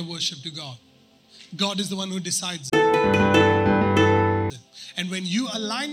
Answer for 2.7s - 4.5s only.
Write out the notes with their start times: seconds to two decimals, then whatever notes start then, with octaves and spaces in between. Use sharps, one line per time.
2.72 E3 A4
2.89 B3 B4
3.04 G2
3.14 B4
3.19 G2
3.34 E3 A4
3.50 B3
3.66 G2
3.81 G2
3.96 E3 A4
4.12 B3